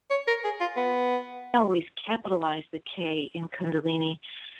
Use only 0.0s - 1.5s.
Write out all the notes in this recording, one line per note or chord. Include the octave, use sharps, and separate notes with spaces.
C#5
A#4
G#4
F4
B3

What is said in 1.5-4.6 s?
always capitalize the K in Kundalini